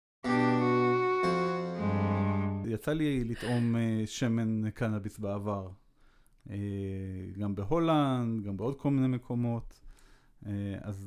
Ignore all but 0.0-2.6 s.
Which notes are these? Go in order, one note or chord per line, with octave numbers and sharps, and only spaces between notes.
B2 D4 G4
F#4
F2 C5
G2 G#3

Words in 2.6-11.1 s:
יצא לי לטעום uh, שמן קנאביס בעבר. Uh, גם בהולנד, גם בעוד כל מיני מקומות. Uh, אז